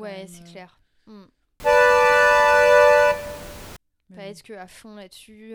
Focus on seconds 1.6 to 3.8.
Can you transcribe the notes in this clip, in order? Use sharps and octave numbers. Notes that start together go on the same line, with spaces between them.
B4 D5 A5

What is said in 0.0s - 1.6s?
Ouais, c'est euh, clair. Mm.